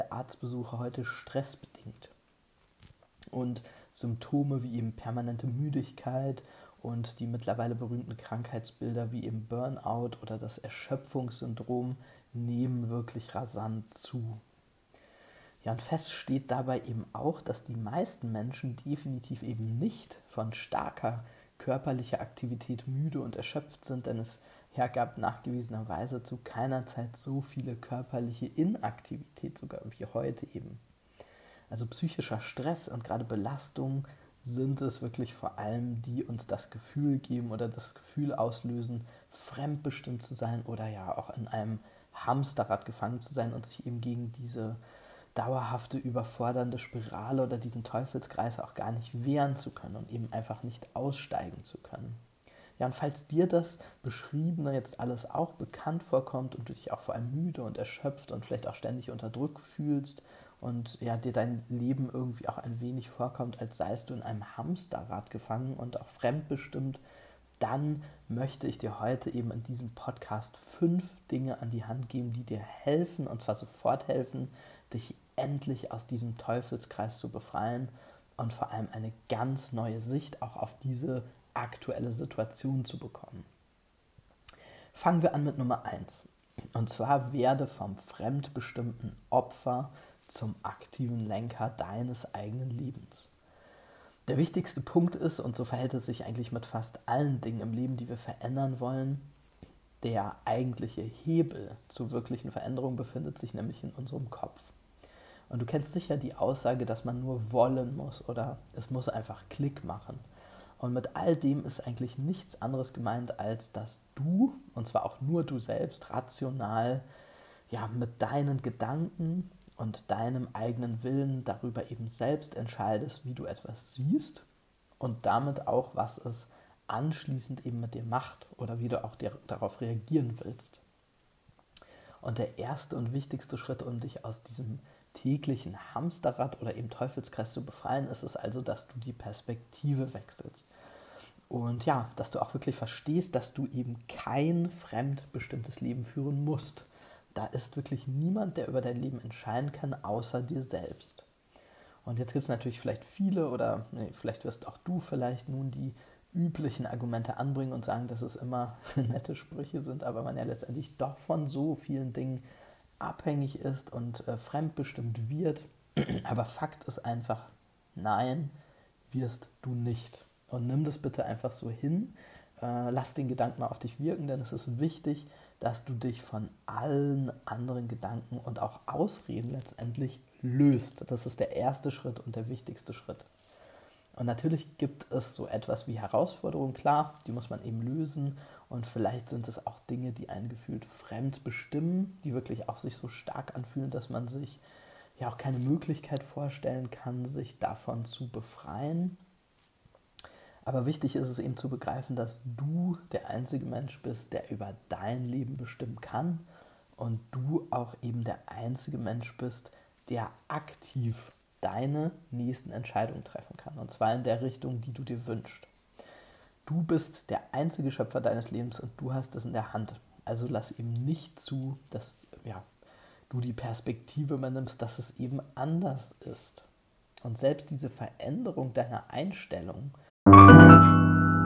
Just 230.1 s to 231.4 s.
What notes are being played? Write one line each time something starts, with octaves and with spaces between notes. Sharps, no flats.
G2
C#6
D6
E3 B3 F#6
F#6
E6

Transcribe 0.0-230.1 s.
der Arztbesuche heute stressbedingt. Und Symptome wie eben permanente Müdigkeit und die mittlerweile berühmten Krankheitsbilder wie eben Burnout oder das Erschöpfungssyndrom nehmen wirklich rasant zu. Ja, und fest steht dabei eben auch, dass die meisten Menschen definitiv eben nicht von starker körperlicher Aktivität müde und erschöpft sind, denn es hergab nachgewiesenerweise zu keiner Zeit so viele körperliche Inaktivität, sogar wie heute eben. Also psychischer Stress und gerade Belastung sind es wirklich vor allem, die uns das Gefühl geben oder das Gefühl auslösen, fremdbestimmt zu sein oder ja auch in einem Hamsterrad gefangen zu sein und sich eben gegen diese dauerhafte, überfordernde Spirale oder diesen Teufelskreis auch gar nicht wehren zu können und eben einfach nicht aussteigen zu können. Ja, und falls dir das Beschriebene jetzt alles auch bekannt vorkommt und du dich auch vor allem müde und erschöpft und vielleicht auch ständig unter Druck fühlst und ja, dir dein Leben irgendwie auch ein wenig vorkommt, als seist du in einem Hamsterrad gefangen und auch fremdbestimmt, dann möchte ich dir heute eben in diesem Podcast fünf Dinge an die Hand geben, die dir helfen, und zwar sofort helfen, dich endlich aus diesem Teufelskreis zu befreien und vor allem eine ganz neue Sicht auch auf diese aktuelle Situation zu bekommen. Fangen wir an mit Nummer 1. Und zwar werde vom fremdbestimmten Opfer zum aktiven Lenker deines eigenen Lebens. Der wichtigste Punkt ist, und so verhält es sich eigentlich mit fast allen Dingen im Leben, die wir verändern wollen, der eigentliche Hebel zur wirklichen Veränderung befindet sich nämlich in unserem Kopf. Und du kennst sicher die Aussage, dass man nur wollen muss oder es muss einfach Klick machen. Und mit all dem ist eigentlich nichts anderes gemeint, als dass du, und zwar auch nur du selbst, rational, ja, mit deinen Gedanken und deinem eigenen Willen darüber eben selbst entscheidest, wie du etwas siehst und damit auch, was es anschließend eben mit dir macht oder wie du auch darauf reagieren willst. Und der erste und wichtigste Schritt, um dich aus diesem täglichen Hamsterrad oder eben Teufelskreis zu befreien, ist es also, dass du die Perspektive wechselst. Und ja, dass du auch wirklich verstehst, dass du eben kein fremdbestimmtes Leben führen musst. Da ist wirklich niemand, der über dein Leben entscheiden kann, außer dir selbst. Und jetzt gibt es natürlich vielleicht viele oder nee, vielleicht wirst auch du vielleicht nun die üblichen Argumente anbringen und sagen, dass es immer nette Sprüche sind, aber man ja letztendlich doch von so vielen Dingen abhängig ist und äh, fremdbestimmt wird. Aber Fakt ist einfach, nein, wirst du nicht. Und nimm das bitte einfach so hin, äh, lass den Gedanken mal auf dich wirken, denn es ist wichtig, dass du dich von allen anderen Gedanken und auch Ausreden letztendlich löst. Das ist der erste Schritt und der wichtigste Schritt. Und natürlich gibt es so etwas wie Herausforderungen, klar, die muss man eben lösen. Und vielleicht sind es auch Dinge, die einen gefühlt fremd bestimmen, die wirklich auch sich so stark anfühlen, dass man sich ja auch keine Möglichkeit vorstellen kann, sich davon zu befreien. Aber wichtig ist es eben zu begreifen, dass du der einzige Mensch bist, der über dein Leben bestimmen kann und du auch eben der einzige Mensch bist, der aktiv deine nächsten Entscheidungen treffen kann. Und zwar in der Richtung, die du dir wünschst. Du bist der einzige Schöpfer deines Lebens und du hast es in der Hand. Also lass eben nicht zu, dass ja, du die Perspektive übernimmst, dass es eben anders ist. Und selbst diese Veränderung deiner Einstellung